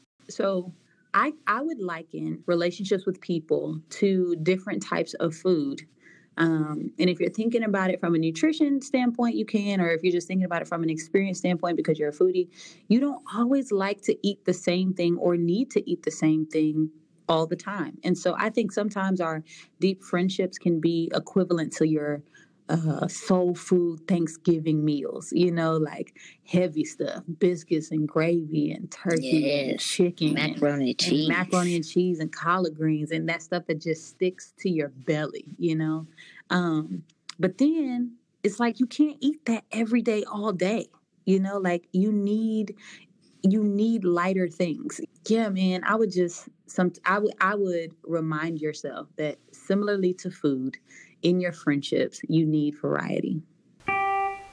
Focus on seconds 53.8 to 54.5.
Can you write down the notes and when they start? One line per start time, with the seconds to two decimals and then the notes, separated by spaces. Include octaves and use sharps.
53.88 G4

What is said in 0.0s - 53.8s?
So, I I would liken relationships with people to different types of food. Um, and if you're thinking about it from a nutrition standpoint, you can, or if you're just thinking about it from an experience standpoint because you're a foodie, you don't always like to eat the same thing or need to eat the same thing all the time. And so I think sometimes our deep friendships can be equivalent to your uh, soul food Thanksgiving meals, you know, like heavy stuff, biscuits and gravy and turkey yes. and chicken, macaroni and, cheese, and macaroni and cheese and collard greens and that stuff that just sticks to your belly, you know. Um, but then it's like you can't eat that every day, all day. You know, like you need you need lighter things. Yeah, man. I would just some I would I would remind yourself that similarly to food, in your friendships, you need variety.